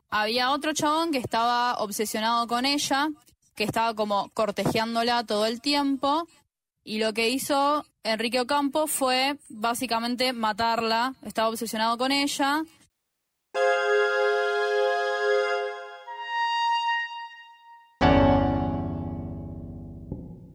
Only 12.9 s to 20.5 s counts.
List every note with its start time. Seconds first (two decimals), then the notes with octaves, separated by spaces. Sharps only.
13.54 G#4 C5 F5 G#6
16.09 A#5
18.01 G1 E2 C#4 D5 F#5 A5